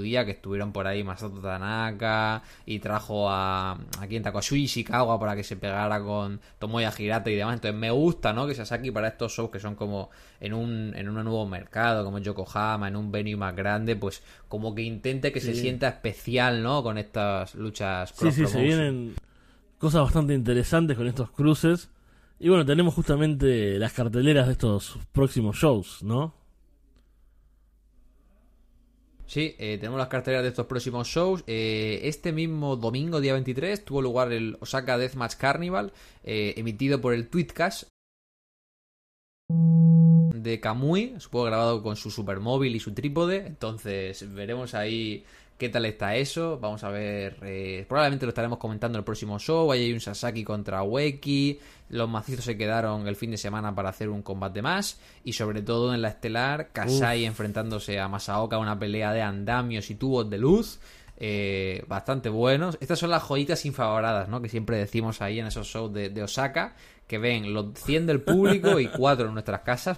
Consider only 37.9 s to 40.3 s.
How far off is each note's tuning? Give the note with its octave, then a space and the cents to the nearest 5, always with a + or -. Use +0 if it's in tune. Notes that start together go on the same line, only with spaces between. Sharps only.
E3 -5